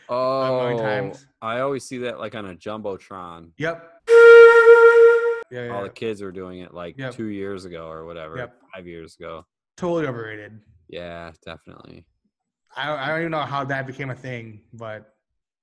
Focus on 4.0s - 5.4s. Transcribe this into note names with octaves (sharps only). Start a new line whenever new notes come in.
A#4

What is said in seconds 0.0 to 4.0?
Oh, i always see that like on a jumbotron Yep.